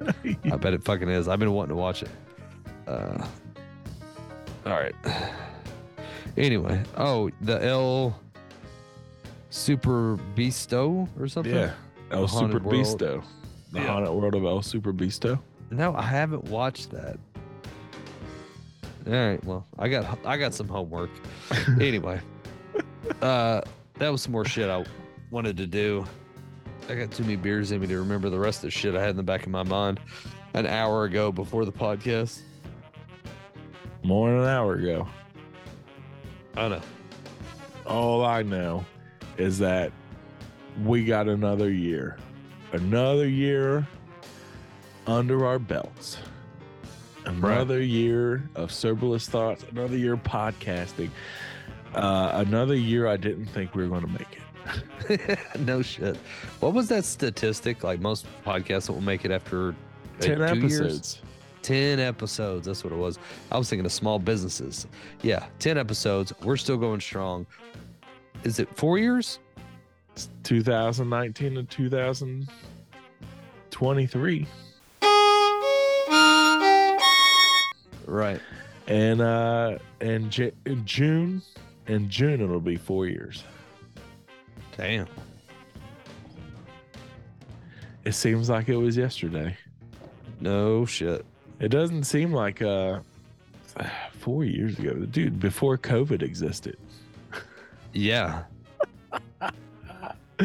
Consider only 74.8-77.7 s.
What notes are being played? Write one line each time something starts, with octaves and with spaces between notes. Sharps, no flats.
G#4
C#5
D#4 F6
G4
C#6 A#6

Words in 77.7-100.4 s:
Right. And uh and J- in June in June it'll be 4 years. Damn. It seems like it was yesterday. No shit. It doesn't seem like uh 4 years ago. Dude, before COVID existed. Yeah.